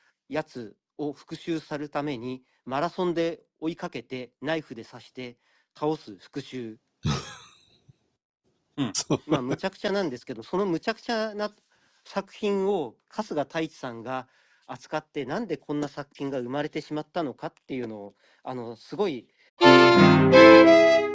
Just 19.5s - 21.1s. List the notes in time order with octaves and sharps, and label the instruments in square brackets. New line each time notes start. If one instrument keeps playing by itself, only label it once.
[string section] C3 A4 D5 [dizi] F4
[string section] G2 C3 D#3
[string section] E4 A4 G#5 [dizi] C5
[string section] G#4 [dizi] E5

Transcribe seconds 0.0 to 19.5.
やつを復讐されるために、マラソンで追いかけて、ナイフで刺して、倒す復讐。そう。まあ、むちゃくちゃなんですけど、そのむちゃくちゃな作品を春日太一さんが扱って、なんでこんな作品が生まれてしまったのかっていうのを、あの、すごい、